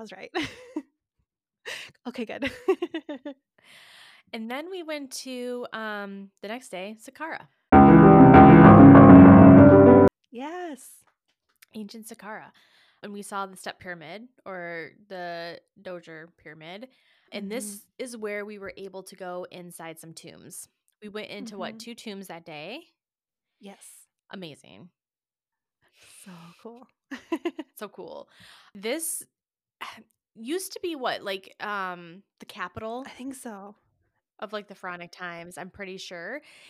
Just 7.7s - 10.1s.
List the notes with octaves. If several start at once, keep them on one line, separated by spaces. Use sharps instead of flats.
C#2
E3
G3
C3
C#2
E3
G#1
C#3
G#1
F#2
G#1
C#3
G2
G3
B3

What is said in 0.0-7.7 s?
was right okay good and then we went to um the next day, Saqqara,